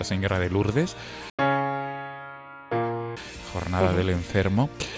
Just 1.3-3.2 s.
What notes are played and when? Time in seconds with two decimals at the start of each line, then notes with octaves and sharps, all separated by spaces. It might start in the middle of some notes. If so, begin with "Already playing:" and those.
1.39 C#3 C#4
2.71 A#2 A#3